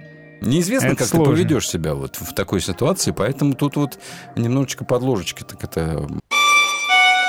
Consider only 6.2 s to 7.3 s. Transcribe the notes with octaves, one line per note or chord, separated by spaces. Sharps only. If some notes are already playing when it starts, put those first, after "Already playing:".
D6
F#5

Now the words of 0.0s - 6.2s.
Неизвестно, Это как сложно. ты поведешь себя вот в такой ситуации, поэтому тут вот немножечко под ложечкой так это